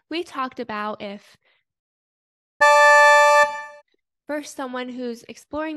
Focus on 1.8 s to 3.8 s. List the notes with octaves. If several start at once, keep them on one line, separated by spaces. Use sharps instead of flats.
D5 A5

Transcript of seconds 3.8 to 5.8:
first someone who's exploring